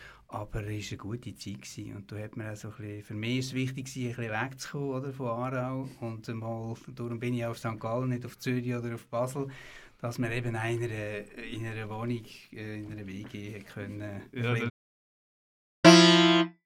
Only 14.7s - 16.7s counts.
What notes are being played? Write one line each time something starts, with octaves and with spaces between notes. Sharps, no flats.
F3 E4